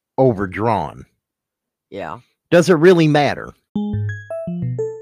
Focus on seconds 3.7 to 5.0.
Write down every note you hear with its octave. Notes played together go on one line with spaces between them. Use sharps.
G#3
G#2
G#6
E5
F3
B2
A4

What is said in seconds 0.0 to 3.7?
overdrawn? Yeah. Does it really matter?